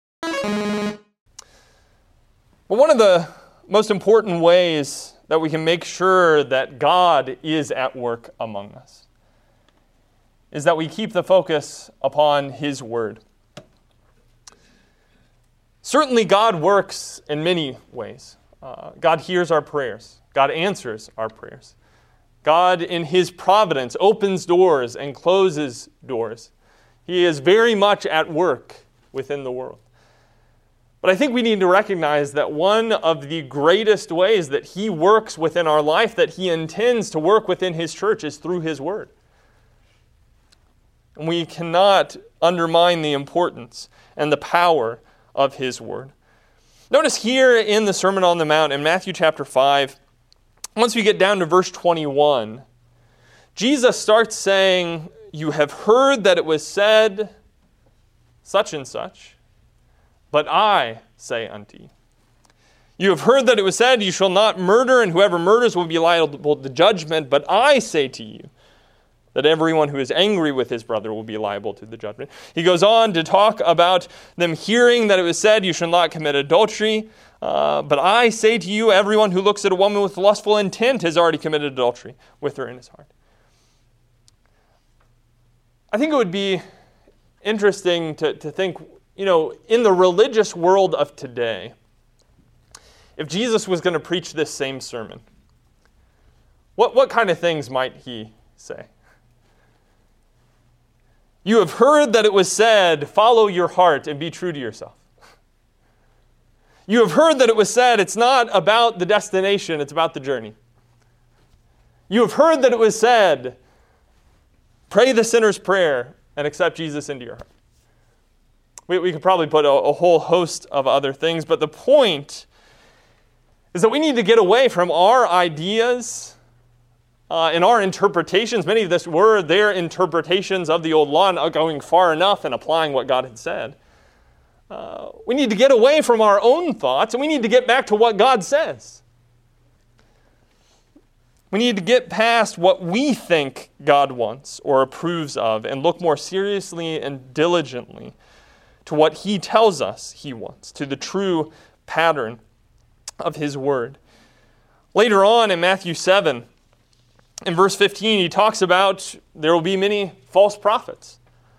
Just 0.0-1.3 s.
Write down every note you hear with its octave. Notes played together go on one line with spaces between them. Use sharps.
E4
C#5
G#3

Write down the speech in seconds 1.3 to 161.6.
But one of the most important ways that we can make sure that God is at work among us is that we keep the focus upon His Word. Certainly, God works in many ways. Uh, God hears our prayers, God answers our prayers. God, in His providence, opens doors and closes doors. He is very much at work within the world. But I think we need to recognize that one of the greatest ways that He works within our life, that He intends to work within His church, is through His Word. And we cannot undermine the importance and the power of His Word. Notice here in the Sermon on the Mount in Matthew chapter 5, once we get down to verse 21, Jesus starts saying you have heard that it was said such and such. but I say unto you. You have heard that it was said, You shall not murder, and whoever murders will be liable to judgment. But I say to you that everyone who is angry with his brother will be liable to the judgment. He goes on to talk about them hearing that it was said, You shall not commit adultery. Uh, but I say to you, everyone who looks at a woman with lustful intent has already committed adultery with her in his heart. I think it would be interesting to, to think, you know, in the religious world of today, if Jesus was going to preach this same sermon, what, what kind of things might he say? You have heard that it was said, follow your heart and be true to yourself. You have heard that it was said, it's not about the destination, it's about the journey. You have heard that it was said, pray the sinner's prayer and accept Jesus into your heart. We, we could probably put a, a whole host of other things, but the point is that we need to get away from our ideas uh, and our interpretations. Many of this were their interpretations of the old law, not going far enough and applying what God had said. Uh, we need to get away from our own thoughts and we need to get back to what God says. We need to get past what we think God wants or approves of and look more seriously and diligently to what He tells us He wants, to the true pattern of his word. Later on in Matthew 7, in verse 15, he talks about there will be many false prophets.